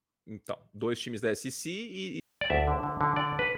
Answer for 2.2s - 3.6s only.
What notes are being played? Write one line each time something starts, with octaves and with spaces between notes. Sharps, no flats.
D5
D2 E5
D3
D3
D3
D3 D5
B4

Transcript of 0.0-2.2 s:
Então, dois times da SEC e,